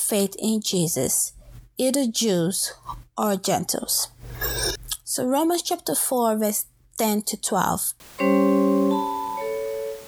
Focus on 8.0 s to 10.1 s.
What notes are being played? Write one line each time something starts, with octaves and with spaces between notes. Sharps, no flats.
G3 C#4 G4 C5 C#5 C6
A5 B5
A4 C#5